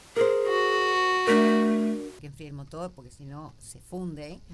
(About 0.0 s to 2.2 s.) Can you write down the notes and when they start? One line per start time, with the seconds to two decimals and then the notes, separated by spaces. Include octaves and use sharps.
0.16 G#4 A#4 C5
0.48 F#4
1.27 A3 D4 A#4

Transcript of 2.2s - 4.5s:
que enfríe el motor, porque si no se funde.